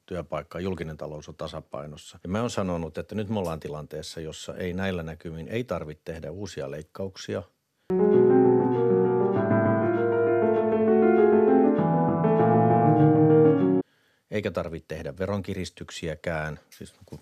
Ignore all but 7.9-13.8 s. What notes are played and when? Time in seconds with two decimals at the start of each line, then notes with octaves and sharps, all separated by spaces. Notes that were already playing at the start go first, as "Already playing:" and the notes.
Already playing: F#3
7.99 G#3
8.14 B2
8.30 C4
8.45 B2
8.60 B2
8.75 A#3
8.90 F#3
9.05 A#3
9.20 G3
9.36 A2
9.51 A2
9.65 A2
9.82 F4
9.97 A#4
10.12 A#4
10.27 F4
10.42 A3
10.56 A3
10.72 A3
10.88 F#4
11.02 F4
11.17 G#4
11.32 A3
11.48 C4
11.64 D4
11.78 E3
11.93 B3
12.08 E3
12.24 A3
12.39 A#2
12.54 A#2
12.70 A#2
12.84 D#3
13.00 D#3
13.15 D#3
13.30 A#3
13.45 C#4
13.60 F#3